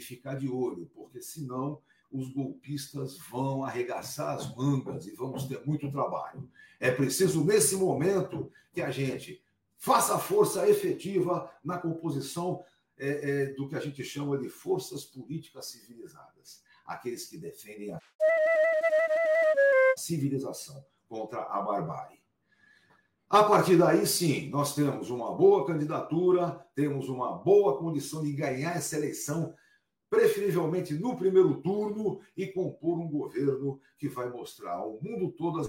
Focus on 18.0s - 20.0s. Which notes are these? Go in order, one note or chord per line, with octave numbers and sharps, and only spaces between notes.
D#5
E5
D#5
E5
D#5
E5
D#5
E5
D#5
E5
D#5
E5
D#5
E5
D#5
C#5
C5